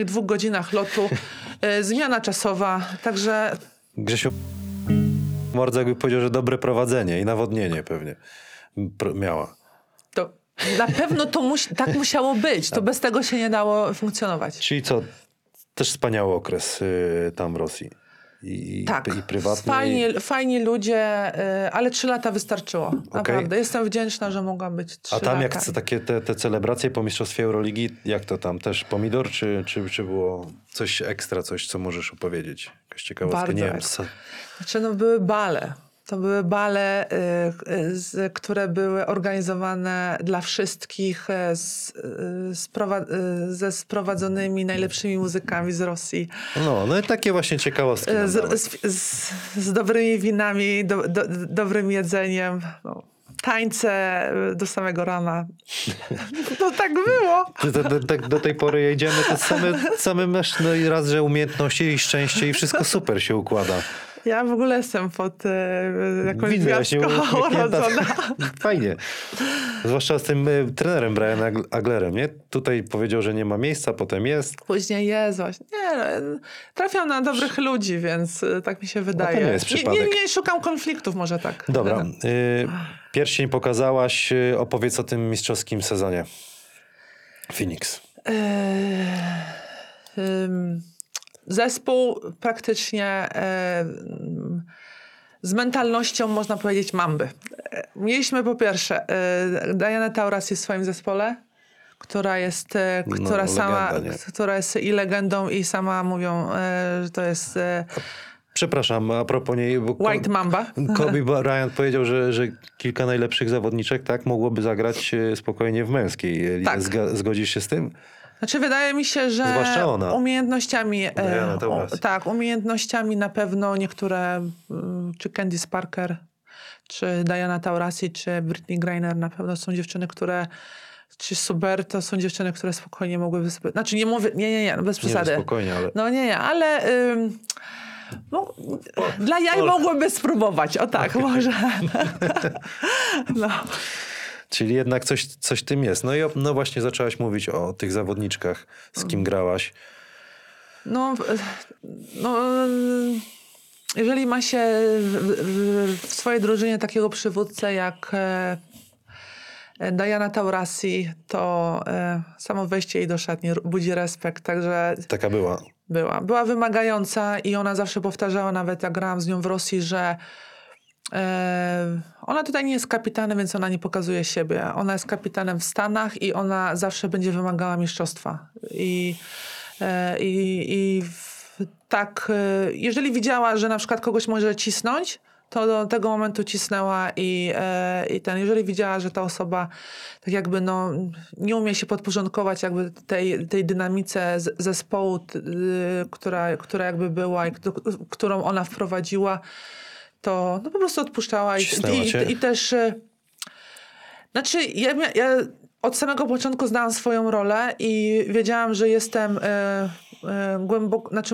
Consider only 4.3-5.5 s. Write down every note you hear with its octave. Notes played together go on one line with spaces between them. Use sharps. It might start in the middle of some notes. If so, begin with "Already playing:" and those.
Already playing: F2 C3 G3
G1 G2 D3 G#3